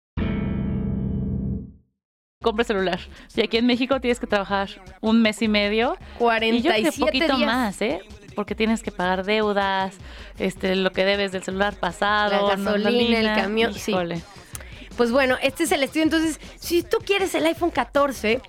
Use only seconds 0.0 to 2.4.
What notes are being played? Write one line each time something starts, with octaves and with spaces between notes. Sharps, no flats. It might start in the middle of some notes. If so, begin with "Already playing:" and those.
E1 C2 F2 A3